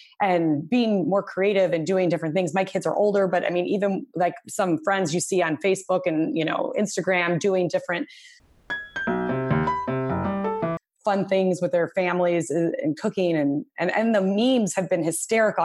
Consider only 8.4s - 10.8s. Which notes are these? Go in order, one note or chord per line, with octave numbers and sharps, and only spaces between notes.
G#6
G6
B1
C3
D#2
B5
C3
F#1
G3
A4
E3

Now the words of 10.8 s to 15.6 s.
fun things with their families and, cooking and, and and the memes have been hysterical.